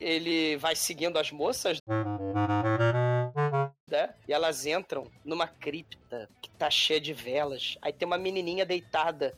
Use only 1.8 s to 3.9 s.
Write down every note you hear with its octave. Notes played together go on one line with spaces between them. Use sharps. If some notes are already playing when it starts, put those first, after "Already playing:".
A2
G#2
G2
G#2
G#2
A2
A#2
B2
D3
C#3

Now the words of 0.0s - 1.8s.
ele vai seguindo as moças,